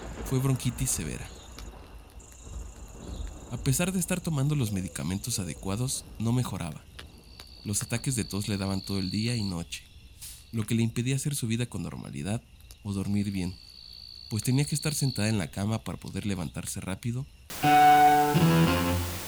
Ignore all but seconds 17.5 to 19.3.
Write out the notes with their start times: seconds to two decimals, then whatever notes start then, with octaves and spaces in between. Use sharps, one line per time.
17.63 D3 F#5
18.36 F3
18.41 E2 E3
18.67 F2 F3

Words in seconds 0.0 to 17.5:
fue bronquitis severa. A pesar de estar tomando los medicamentos adecuados, no mejoraba. Los ataques de tos le daban todo el día y noche, lo que le impedía hacer su vida con normalidad o dormir bien, pues tenía que estar sentada en la cama para poder levantarse rápido